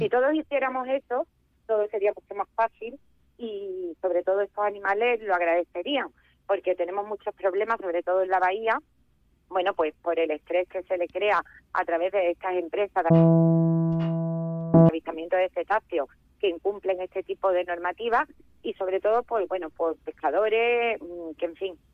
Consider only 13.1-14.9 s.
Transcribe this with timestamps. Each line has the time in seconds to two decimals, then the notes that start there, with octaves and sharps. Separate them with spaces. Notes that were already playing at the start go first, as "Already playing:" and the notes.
Already playing: E3
14.74 E3